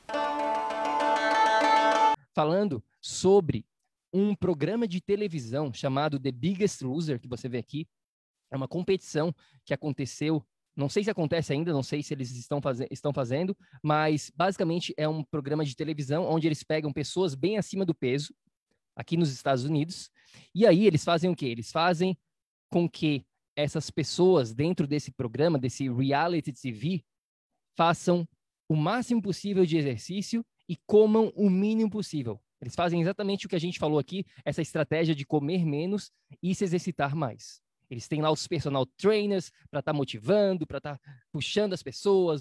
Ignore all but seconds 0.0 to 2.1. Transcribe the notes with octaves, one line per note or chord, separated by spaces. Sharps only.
A3 D4
D3
A3 D4
D3
A3 D4
D3
A3 D4
A3
D4
A4
A3
D4 A4
A3
D4 A4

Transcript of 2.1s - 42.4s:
falando sobre um programa de televisão chamado The Biggest Loser, que você vê aqui. É uma competição que aconteceu, não sei se acontece ainda, não sei se eles estão, faz estão fazendo, mas basicamente é um programa de televisão onde eles pegam pessoas bem acima do peso, aqui nos Estados Unidos, e aí eles fazem o quê? Eles fazem com que essas pessoas dentro desse programa, desse reality TV, façam o máximo possível de exercício e comam o mínimo possível. Eles fazem exatamente o que a gente falou aqui, essa estratégia de comer menos e se exercitar mais. Eles têm lá os personal trainers para estar tá motivando, para estar tá puxando as pessoas.